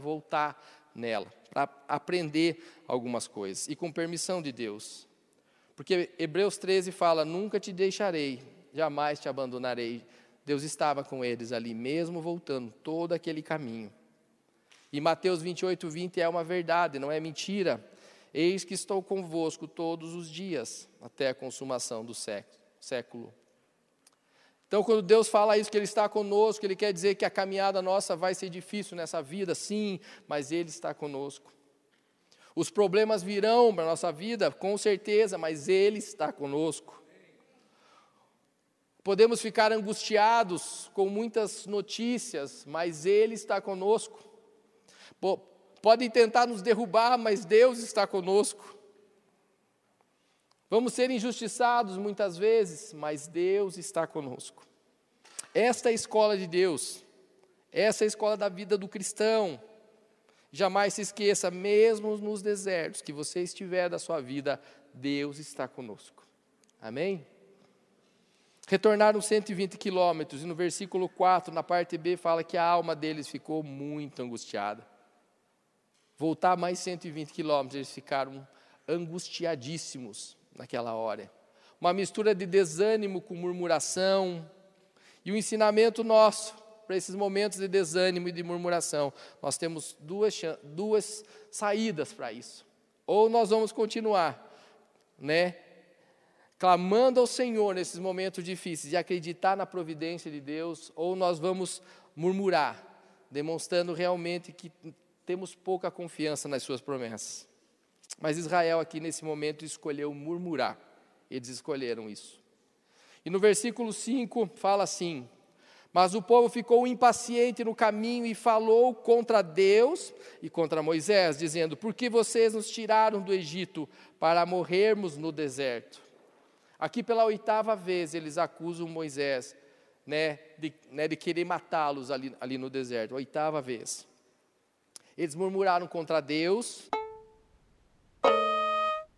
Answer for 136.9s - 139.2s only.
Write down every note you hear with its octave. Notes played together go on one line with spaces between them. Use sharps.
A4
A3 A#4 C#5 D#5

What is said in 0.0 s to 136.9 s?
voltar nela, para aprender algumas coisas, e com permissão de Deus. Porque Hebreus 13 fala: Nunca te deixarei, jamais te abandonarei. Deus estava com eles ali, mesmo voltando todo aquele caminho. E Mateus 28, 20 é uma verdade, não é mentira. Eis que estou convosco todos os dias, até a consumação do século. Então, quando Deus fala isso, que Ele está conosco, Ele quer dizer que a caminhada nossa vai ser difícil nessa vida, sim, mas Ele está conosco. Os problemas virão para a nossa vida, com certeza, mas Ele está conosco. Podemos ficar angustiados com muitas notícias, mas Ele está conosco. Podem tentar nos derrubar, mas Deus está conosco. Vamos ser injustiçados muitas vezes, mas Deus está conosco. Esta é a escola de Deus, essa é a escola da vida do cristão. Jamais se esqueça, mesmo nos desertos que você estiver da sua vida, Deus está conosco. Amém? Retornaram 120 quilômetros, e no versículo 4, na parte B, fala que a alma deles ficou muito angustiada voltar mais 120 quilômetros, eles ficaram angustiadíssimos naquela hora. Uma mistura de desânimo com murmuração. E o ensinamento nosso para esses momentos de desânimo e de murmuração, nós temos duas, duas saídas para isso. Ou nós vamos continuar, né, clamando ao Senhor nesses momentos difíceis e acreditar na providência de Deus, ou nós vamos murmurar, demonstrando realmente que temos pouca confiança nas suas promessas. Mas Israel, aqui nesse momento, escolheu murmurar. Eles escolheram isso. E no versículo 5 fala assim: Mas o povo ficou impaciente no caminho e falou contra Deus e contra Moisés, dizendo: Por que vocês nos tiraram do Egito para morrermos no deserto? Aqui pela oitava vez eles acusam Moisés né, de, né, de querer matá-los ali, ali no deserto, oitava vez. Eles murmuraram contra Deus